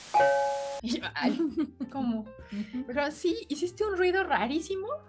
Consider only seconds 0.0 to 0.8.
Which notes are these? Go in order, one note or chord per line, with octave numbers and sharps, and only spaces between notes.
C#5 F5 G#5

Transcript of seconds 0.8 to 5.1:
Y yo, ay, ¿cómo? Me dijeron, sí, hiciste un ruido rarísimo